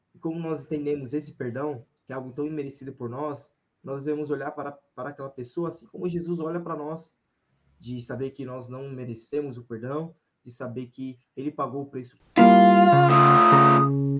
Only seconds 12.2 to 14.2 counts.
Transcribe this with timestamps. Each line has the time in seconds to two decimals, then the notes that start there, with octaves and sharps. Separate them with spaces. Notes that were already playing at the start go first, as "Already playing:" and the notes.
12.37 G3 A#3 E4 F4 F5
12.92 C#3
13.10 A3 F4 D#6
13.52 C#3 A#5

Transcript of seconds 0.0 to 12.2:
E como nós entendemos esse perdão, que é algo tão imerecido por nós, nós devemos olhar para, para aquela pessoa assim como Jesus olha para nós, de saber que nós não merecemos o perdão, de saber que ele pagou o preço